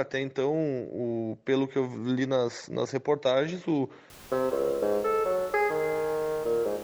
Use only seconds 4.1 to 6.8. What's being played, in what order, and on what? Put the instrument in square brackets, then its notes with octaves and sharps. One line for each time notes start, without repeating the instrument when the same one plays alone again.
[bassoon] C3
C#2
G#2
A4
F#3
G#4
D#3
A#2
G#2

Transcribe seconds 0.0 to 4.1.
Até então, o, pelo que eu li nas, nas reportagens, o,